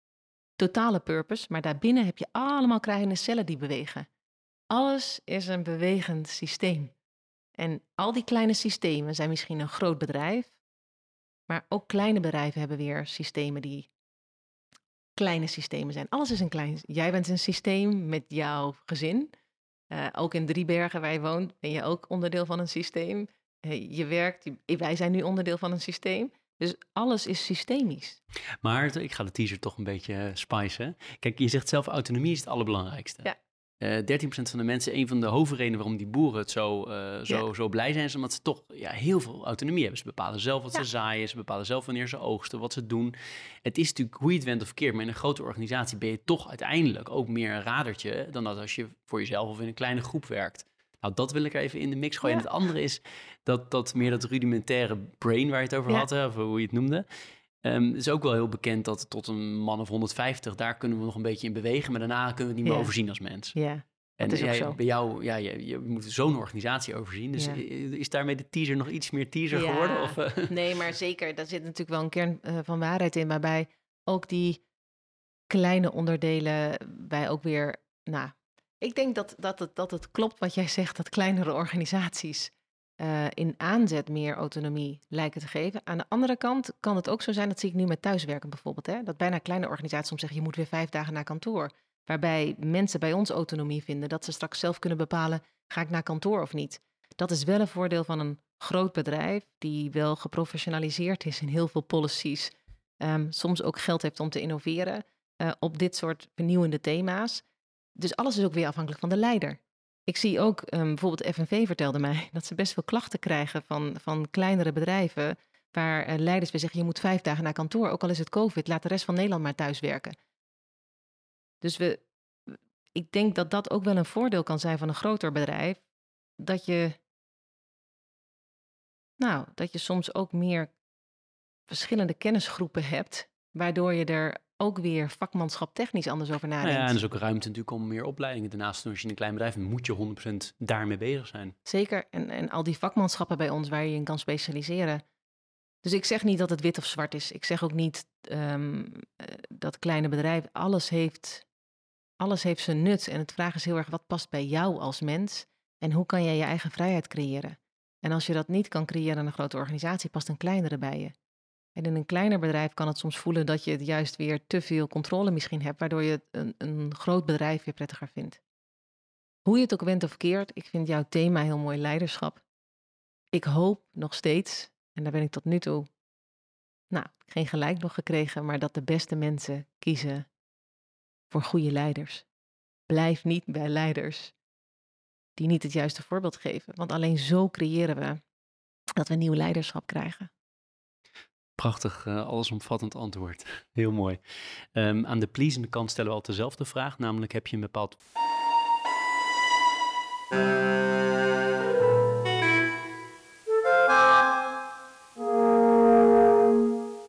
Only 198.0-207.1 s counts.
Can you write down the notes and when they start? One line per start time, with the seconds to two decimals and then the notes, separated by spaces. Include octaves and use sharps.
198.17 A#5
198.86 B5
200.32 C3 G3 D#4 E5
201.60 A#4 B4
201.79 A#2 A4 B5
202.25 F#4
202.42 E4
203.47 A4
203.64 C5 F5
203.88 C4 C5 G#5 D6
205.19 A#3 G#4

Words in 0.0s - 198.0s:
totale purpose, maar daarbinnen heb je allemaal kleine cellen die bewegen. Alles is een bewegend systeem. En al die kleine systemen zijn misschien een groot bedrijf, maar ook kleine bedrijven hebben weer systemen die kleine systemen zijn. Alles is een klein. Jij bent een systeem met jouw gezin. Eh, ook in Driebergen, waar je woont, ben je ook onderdeel van een systeem. Eh, je werkt, wij zijn nu onderdeel van een systeem. Dus alles is systemisch. Maar ik ga de teaser toch een beetje eh, spicen. Kijk, je zegt zelf autonomie is het allerbelangrijkste. Ja. Eh 13% van de mensen, een van de hoofdredenen waarom die boeren het zo, eh, zo, Ja. zo blij zijn, is omdat ze toch ja, heel veel autonomie hebben. Ze bepalen zelf wat Ja. ze zaaien, ze bepalen zelf wanneer ze oogsten, wat ze doen. Het is natuurlijk hoe je het went of keert, maar in een grote organisatie ben je toch uiteindelijk ook meer een radertje dan dat als je voor jezelf of in een kleine groep werkt. Nou, dat wil ik er even in de mix gooien. En het andere is dat, dat meer dat rudimentaire brain waar je het over had, of hoe je het noemde. Ehm, het is ook wel heel bekend dat tot een man of 150, daar kunnen we nog een beetje in bewegen, maar daarna kunnen we het niet meer Ja. overzien als mens. Ja, En is ook jij- zo. bij jou, ja, je, je moet zo'n organisatie overzien. Dus Ja. i- is daarmee de teaser nog iets meer teaser Ja. geworden? Of, eh? nee, maar zeker. Daar zit natuurlijk wel een kern eh, van waarheid in. Waarbij ook die kleine onderdelen bij ook weer. Nou, ik denk dat, dat, het, dat het klopt wat jij zegt, dat kleinere organisaties eh, in aanzet meer autonomie lijken te geven. Aan de andere kant kan het ook zo zijn, dat zie ik nu met thuiswerken bijvoorbeeld, hè, dat bijna kleine organisaties soms zeggen, je moet weer vijf dagen naar kantoor. Waarbij mensen bij ons autonomie vinden, dat ze straks zelf kunnen bepalen, ga ik naar kantoor of niet. Dat is wel een voordeel van een groot bedrijf die wel geprofessionaliseerd is in heel veel policies. ehm, soms ook geld heeft om te innoveren eh, op dit soort vernieuwende thema's. dus alles is ook weer afhankelijk van de leider. Ik zie ook, um, bijvoorbeeld FNV vertelde mij, dat ze best veel klachten krijgen van, van kleinere bedrijven, waar uh, leiders weer zeggen, je moet vijf dagen naar kantoor, ook al is het COVID, laat de rest van Nederland maar thuis werken. Dus we, ik denk dat dat ook wel een voordeel kan zijn van een groter bedrijf, dat je, nou, dat je soms ook meer verschillende kennisgroepen hebt, waardoor je er ook weer vakmanschap technisch anders over nadenkt. Nou ja, en er is ook ruimte natuurlijk om meer opleidingen daarnaast te doen. Als je in een klein bedrijf bent, moet je 100% daarmee bezig zijn. Zeker, en, en al die vakmanschappen bij ons waar je in kan specialiseren. Dus ik zeg niet dat het wit of zwart is. Ik zeg ook niet um, dat kleine bedrijf alles heeft, alles heeft zijn nut. En het vraag is heel erg, wat past bij jou als mens? En hoe kan jij je eigen vrijheid creëren? En als je dat niet kan creëren in een grote organisatie, past een kleinere bij je. En in een kleiner bedrijf kan het soms voelen dat je het juist weer te veel controle misschien hebt, waardoor je een, een groot bedrijf weer prettiger vindt. Hoe je het ook went of keert, ik vind jouw thema heel mooi leiderschap. Ik hoop nog steeds, en daar ben ik tot nu toe, nou, geen gelijk nog gekregen, maar dat de beste mensen kiezen voor goede leiders. Blijf niet bij leiders die niet het juiste voorbeeld geven, want alleen zo creëren we dat we nieuw leiderschap krijgen. Prachtig, uh, allesomvattend antwoord. Heel mooi. Um, aan de pleasende kant stellen we altijd dezelfde vraag, namelijk heb je een bepaald